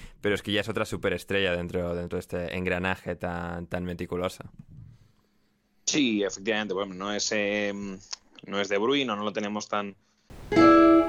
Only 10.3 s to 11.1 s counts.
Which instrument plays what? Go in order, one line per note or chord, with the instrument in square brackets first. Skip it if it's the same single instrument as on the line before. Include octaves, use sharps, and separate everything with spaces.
[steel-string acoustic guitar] G#4
E4
D5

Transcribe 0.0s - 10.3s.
pero es que ya es otra superestrella dentro, dentro de este engranaje tan, tan meticuloso. Sí, efectivamente, bueno, no es, eh, no es de Bruyne, no lo tenemos tan,